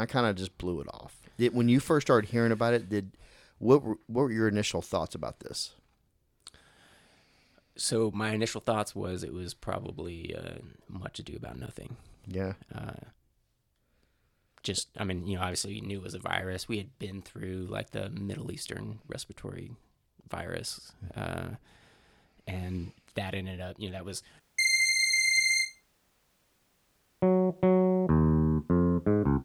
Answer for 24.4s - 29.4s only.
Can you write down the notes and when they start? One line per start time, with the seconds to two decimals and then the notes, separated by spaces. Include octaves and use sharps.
24.58 C7
27.22 F#3
27.63 F#3
28.09 D#2
28.70 F2
29.06 G#2
29.25 C#2